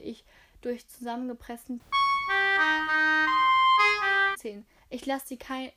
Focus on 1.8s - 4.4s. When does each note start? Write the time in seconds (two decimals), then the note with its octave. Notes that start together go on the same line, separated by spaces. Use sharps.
1.93 C#6
2.29 G4
2.58 D#4
2.88 D#4
3.27 C6
3.78 G#4
4.02 G4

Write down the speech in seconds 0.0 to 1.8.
ich durch zusammengepressten